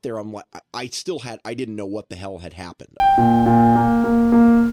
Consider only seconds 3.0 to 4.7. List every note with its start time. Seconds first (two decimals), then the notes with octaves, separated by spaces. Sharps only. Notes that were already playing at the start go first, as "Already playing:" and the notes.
Already playing: G5
3.17 A#2
3.46 A#2
3.76 A#3
4.04 A#3
4.32 A#3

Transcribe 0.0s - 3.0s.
there I'm like I, still had I didn't know what the hell had happened.